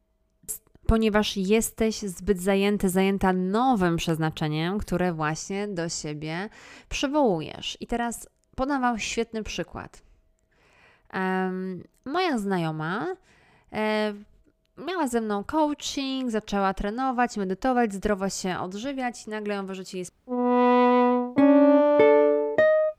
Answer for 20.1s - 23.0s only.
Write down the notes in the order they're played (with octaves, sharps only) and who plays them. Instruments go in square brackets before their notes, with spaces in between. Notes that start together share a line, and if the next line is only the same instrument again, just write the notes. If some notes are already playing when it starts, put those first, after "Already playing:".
[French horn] B3
[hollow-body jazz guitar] C#4 [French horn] D4
[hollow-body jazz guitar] A4
D#5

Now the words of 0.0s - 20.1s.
Ponieważ jesteś zbyt zajęty, zajęta nowym przeznaczeniem, które właśnie do siebie przywołujesz. I teraz podam Wam świetny przykład. Moja znajoma e, miała ze mną coaching, zaczęła trenować, medytować, zdrowo się odżywiać i nagle ją wyrzucili z